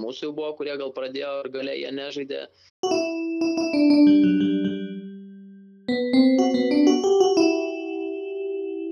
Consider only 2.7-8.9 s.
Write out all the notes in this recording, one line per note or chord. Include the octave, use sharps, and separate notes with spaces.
F#4
E4
E4
E4
D4
D4
G3
F#3
G3
G3
B3
C4
F#4
B3
D4
F#4
G4
F#4
E4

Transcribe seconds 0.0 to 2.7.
mūsų jau buvo, kurie gal pradėjo ir galiai jie nežaidė